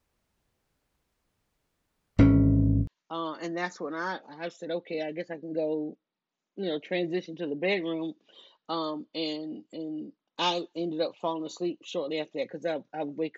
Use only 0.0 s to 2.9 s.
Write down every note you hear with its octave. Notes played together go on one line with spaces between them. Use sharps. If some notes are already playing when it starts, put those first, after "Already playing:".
G#1 E3 C#4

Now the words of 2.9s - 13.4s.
Uh, and that's when I I said, okay, I guess I can go, you know, transition to the bedroom. Um, and and I ended up falling asleep shortly after that because I I wake